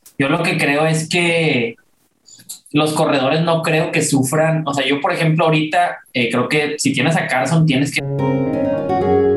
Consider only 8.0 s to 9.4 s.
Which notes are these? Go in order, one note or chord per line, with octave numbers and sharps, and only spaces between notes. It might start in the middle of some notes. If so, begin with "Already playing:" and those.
Already playing: C#3
C4 A#4
D#3
C#4
D#4
C#4 F4
F#4
F#2 G#4